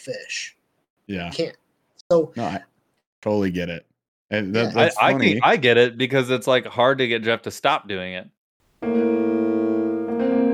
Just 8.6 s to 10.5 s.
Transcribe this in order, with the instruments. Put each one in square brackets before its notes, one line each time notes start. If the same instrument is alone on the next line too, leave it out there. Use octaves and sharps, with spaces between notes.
[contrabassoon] A2 [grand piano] A#3
[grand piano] A#3
C4
A#3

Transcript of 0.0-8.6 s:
fish. Yeah. I can't. So No, I totally get it. And that, Yeah. I, that's I funny. think I get it because it's like hard to get Jeff to stop doing it.